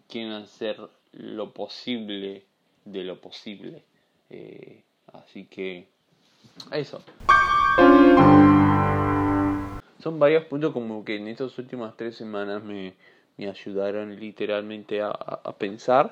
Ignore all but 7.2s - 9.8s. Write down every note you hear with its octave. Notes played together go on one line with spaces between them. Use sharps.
C#6 D6 G6 C#7
C#4 D4 F4 C5
G2 D3 G5 C6